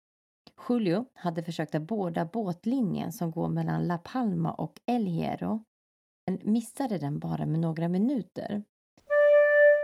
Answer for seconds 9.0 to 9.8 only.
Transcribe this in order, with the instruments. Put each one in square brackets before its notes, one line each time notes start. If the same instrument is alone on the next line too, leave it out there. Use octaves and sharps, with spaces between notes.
[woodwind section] D5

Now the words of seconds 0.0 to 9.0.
Julio hade försökt att båda båtlinjen som går mellan La Palma och El Hierro, men missade den bara med några minuter.